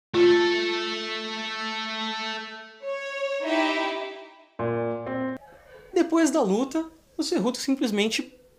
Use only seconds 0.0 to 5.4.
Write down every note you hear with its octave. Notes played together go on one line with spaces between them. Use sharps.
A3 F4 A4
C#5
D#4 E4 G4 E5
A#2
C4